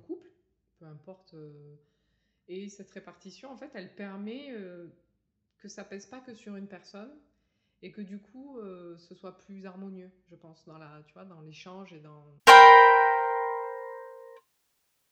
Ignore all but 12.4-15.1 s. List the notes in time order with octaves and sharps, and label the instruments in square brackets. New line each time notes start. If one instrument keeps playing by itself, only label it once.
[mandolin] A#4 C5 G5 B5